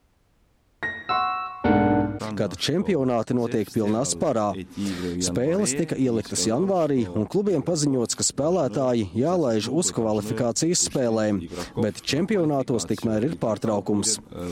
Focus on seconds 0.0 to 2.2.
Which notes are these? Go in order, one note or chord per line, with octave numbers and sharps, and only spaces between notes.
A#6
F#5 C6 C#6 E6
B1 G#2 D4 A#4 F#5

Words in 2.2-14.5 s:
kad čempionāti notiek pilnā sparā. Spēles tika ieliktas janvārī, un klubiem paziņots, ka spēlētāji jālaiž uz kvalifikācijas spēlēm, bet čempionātos tikmēr ir pārtraukums.